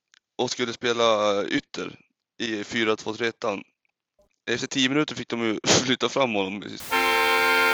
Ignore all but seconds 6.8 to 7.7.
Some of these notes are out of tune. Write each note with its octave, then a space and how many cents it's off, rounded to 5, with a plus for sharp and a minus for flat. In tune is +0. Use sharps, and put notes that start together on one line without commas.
C4 +15 F4 +0 A4 +45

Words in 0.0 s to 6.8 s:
och skulle spela ytter i 4-2-3-1. Efter 10 minuter fick de ju flytta fram honom